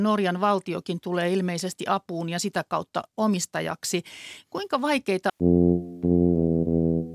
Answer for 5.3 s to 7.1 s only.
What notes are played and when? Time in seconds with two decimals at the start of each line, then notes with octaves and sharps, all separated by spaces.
5.41 F2
6.03 F2
6.35 E2
6.66 E2